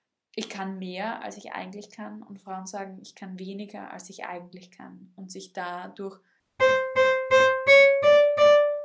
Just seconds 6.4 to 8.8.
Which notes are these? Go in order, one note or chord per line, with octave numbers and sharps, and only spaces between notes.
C5
C5
C5
C#5
D5
D5